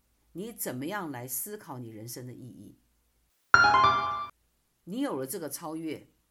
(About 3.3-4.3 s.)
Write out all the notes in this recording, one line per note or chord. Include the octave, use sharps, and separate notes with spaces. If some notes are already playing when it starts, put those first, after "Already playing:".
F6
G#5
C6
D6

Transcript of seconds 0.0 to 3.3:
你怎么样来思考你人生的意义？